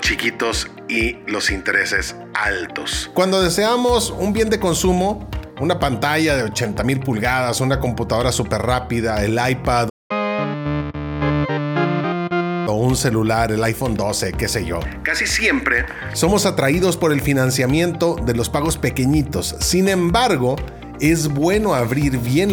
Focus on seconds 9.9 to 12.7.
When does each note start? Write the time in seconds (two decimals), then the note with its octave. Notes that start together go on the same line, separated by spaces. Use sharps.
10.10 G#3 C5 D#5
10.39 D3
10.66 D2
10.94 D2
11.21 D3 G#4 C5
11.43 C5
11.49 D3 G4 A#4
11.76 F3 F4 G#4
12.04 F3 D#4 G4
12.31 F3 F4